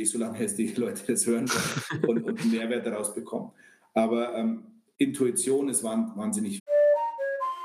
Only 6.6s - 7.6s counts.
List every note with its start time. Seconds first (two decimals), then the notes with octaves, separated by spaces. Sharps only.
6.69 D5
6.96 A#5
7.18 C#5
7.40 C6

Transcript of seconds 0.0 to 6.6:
ich so lange, bis die Leute das hören und, und einen Mehrwert daraus bekommen. Aber ähm, Intuition ist wahnsinnig